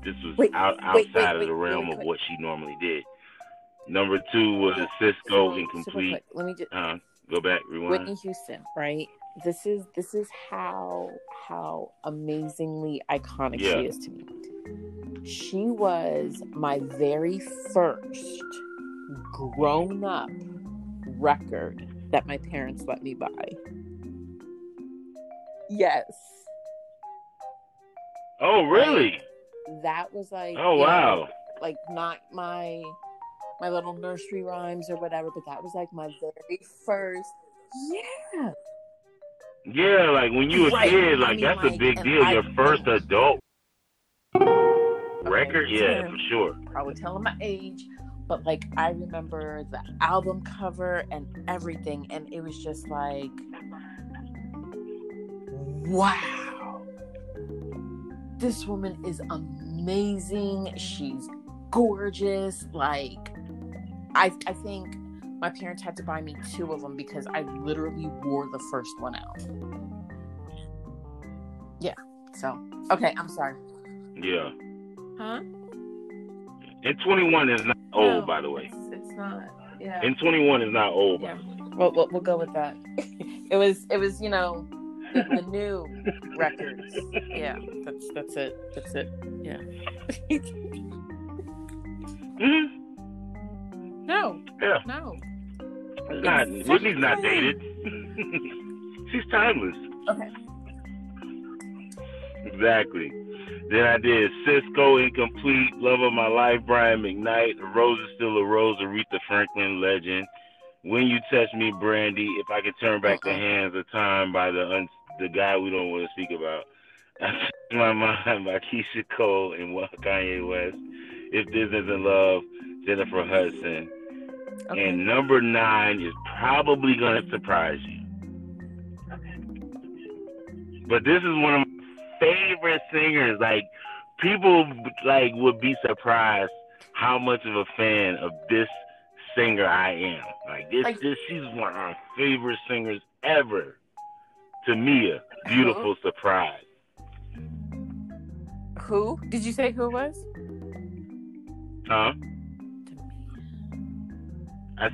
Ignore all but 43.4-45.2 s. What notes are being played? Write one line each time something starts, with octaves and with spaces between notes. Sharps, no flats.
F#4
G4
A#4